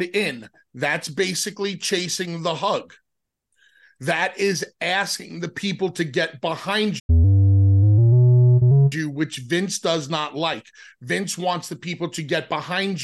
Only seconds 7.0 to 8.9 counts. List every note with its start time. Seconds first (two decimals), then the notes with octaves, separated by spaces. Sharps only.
7.09 E2
7.24 G2
7.83 G#2
7.98 A#2
8.12 B2
8.61 B2
8.71 C#3